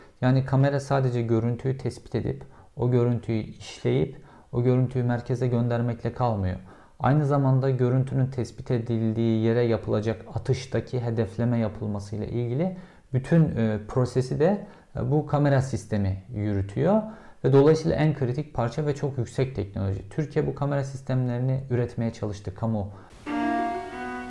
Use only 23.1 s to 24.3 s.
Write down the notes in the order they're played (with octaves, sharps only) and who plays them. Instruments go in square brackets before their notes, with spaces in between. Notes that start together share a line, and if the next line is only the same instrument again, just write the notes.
[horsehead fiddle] A#3 [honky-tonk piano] D4
[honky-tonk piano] E4
F#4
F#4
[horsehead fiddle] B3